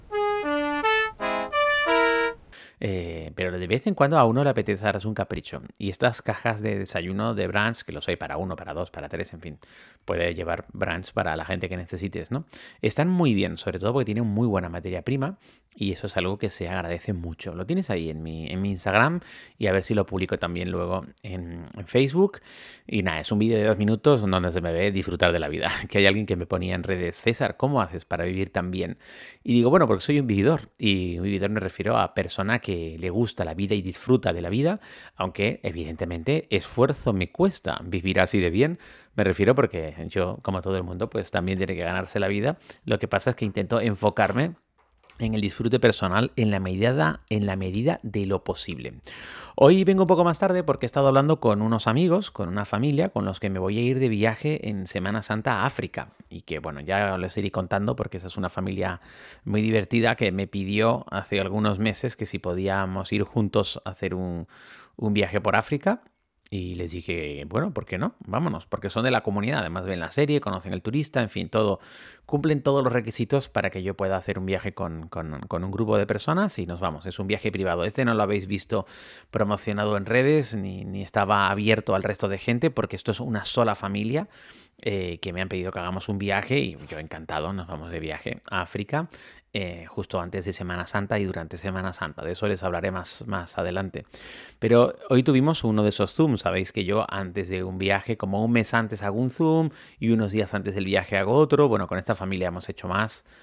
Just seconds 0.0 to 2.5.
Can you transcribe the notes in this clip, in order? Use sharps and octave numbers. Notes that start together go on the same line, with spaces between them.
G#4
D4
A4
G#3 C4 E4 G#4
D5
E4 A#4